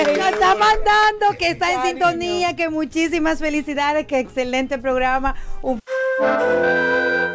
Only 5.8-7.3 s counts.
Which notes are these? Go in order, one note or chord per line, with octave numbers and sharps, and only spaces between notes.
C5
A3 C4 D4
F2 B4
G5